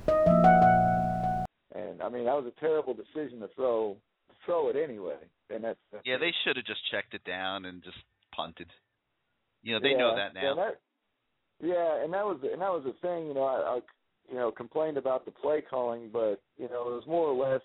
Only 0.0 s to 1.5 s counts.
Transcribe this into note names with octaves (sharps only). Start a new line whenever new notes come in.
D#5
F3 A#3 E5
F#5
A#2 F#5
F3 A#3
F#5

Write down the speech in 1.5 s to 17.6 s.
And I mean, that was a terrible decision to throw throw it anyway. And that's, that's yeah, they should have just checked it down and just punted. You know, they yeah, know that now. Yeah, that, yeah, and that was and that was the thing. You know, I, I you know complained about the play calling, but you know it was more or less